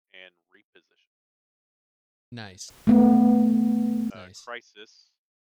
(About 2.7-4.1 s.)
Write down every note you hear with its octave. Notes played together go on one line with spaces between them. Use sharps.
A3 B3